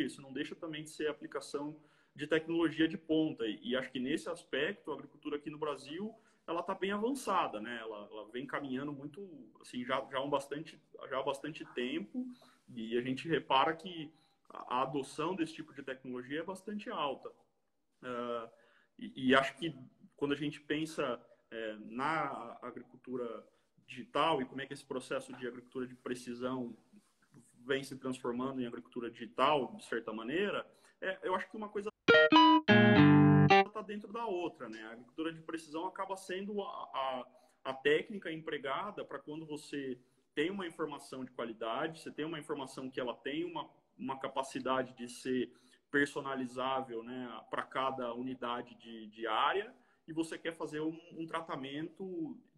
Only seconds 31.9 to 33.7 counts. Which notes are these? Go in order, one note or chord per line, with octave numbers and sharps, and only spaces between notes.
A#4 D#5
D#4 B5
A#2 G#3
G2 D3
G3 G4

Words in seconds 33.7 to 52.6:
está dentro da outra, né? A agricultura de precisão acaba sendo a, a, a técnica empregada para quando você tem uma informação de qualidade, você tem uma informação que ela tem uma, uma capacidade de ser personalizável né, para cada unidade de, de área, e você quer fazer um, um tratamento,